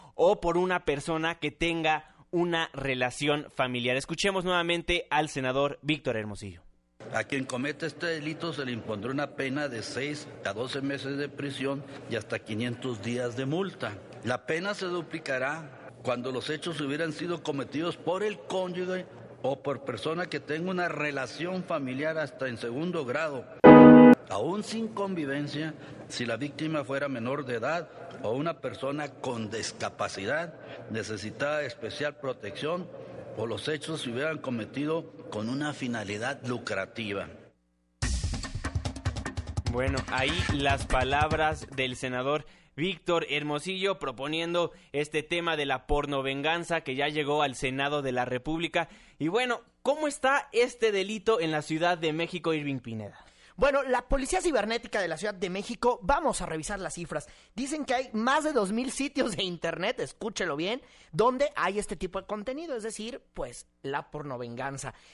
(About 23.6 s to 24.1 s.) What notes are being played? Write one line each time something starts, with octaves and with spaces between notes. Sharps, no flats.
D#3 B3 D#4 G#4 B4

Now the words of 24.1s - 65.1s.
aún sin convivencia, si la víctima fuera menor de edad o una persona con discapacidad necesitada de especial protección o los hechos se hubieran cometido con una finalidad lucrativa. Bueno, ahí las palabras del senador Víctor Hermosillo proponiendo este tema de la pornovenganza que ya llegó al Senado de la República. Y bueno, ¿cómo está este delito en la Ciudad de México, Irving Pineda? Bueno, la Policía Cibernética de la Ciudad de México, vamos a revisar las cifras. Dicen que hay más de 2.000 sitios de Internet, escúchelo bien, donde hay este tipo de contenido, es decir, pues la pornovenganza.